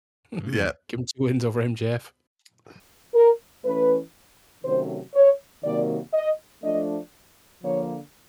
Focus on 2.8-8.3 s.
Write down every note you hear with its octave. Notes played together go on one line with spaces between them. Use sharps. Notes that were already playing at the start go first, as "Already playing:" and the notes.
A#4
E3 A3 C#4 B4
C3 D#3 F#3 A3 C#4 C5
C#5
C3 D#3 F#3 A#3 D5
D#5
F3 A3 D4 D#5
D3 F3 A#3 C#5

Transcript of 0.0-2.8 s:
Yeah, Give him two wins over MJF.